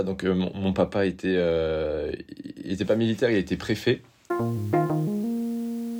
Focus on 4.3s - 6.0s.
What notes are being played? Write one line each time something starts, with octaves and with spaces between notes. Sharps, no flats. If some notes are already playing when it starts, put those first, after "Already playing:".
Already playing: F4
A#2
G#2
D#3 F4
D#3
G#3
A#3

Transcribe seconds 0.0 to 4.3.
Donc, euh, mon, papa était, euh, il était pas militaire, il était préfet,